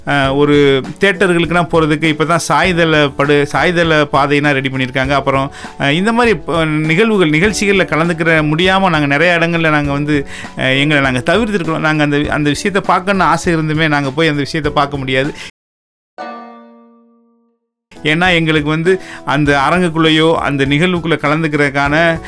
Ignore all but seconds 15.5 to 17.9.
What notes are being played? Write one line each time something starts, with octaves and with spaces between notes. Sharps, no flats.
A#3 D5 F#5